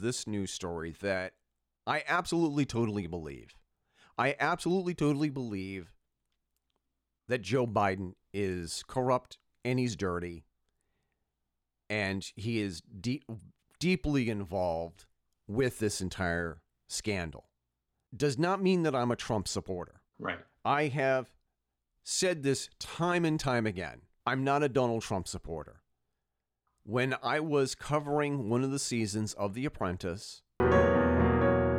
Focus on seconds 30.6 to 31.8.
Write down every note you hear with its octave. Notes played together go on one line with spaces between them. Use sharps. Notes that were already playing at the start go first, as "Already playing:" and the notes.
Already playing: E2 B2 F#3 A#3 G4 B4
B2 F#3 A#3 C#5
E2
B2 F#3 A#3
E2 C#5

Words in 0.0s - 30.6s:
this news story that I absolutely totally believe. I absolutely totally believe that Joe Biden is corrupt and he's dirty and he is deep, deeply involved with this entire scandal. Does not mean that I'm a Trump supporter. Right. I have said this time and time again. I'm not a Donald Trump supporter. When I was covering one of the seasons of The Apprentice,